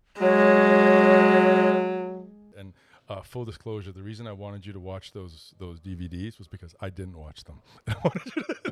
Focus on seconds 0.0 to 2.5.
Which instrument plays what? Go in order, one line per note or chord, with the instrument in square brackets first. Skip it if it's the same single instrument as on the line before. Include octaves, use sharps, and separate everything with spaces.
[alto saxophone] F#3 [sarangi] G#3 [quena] C#5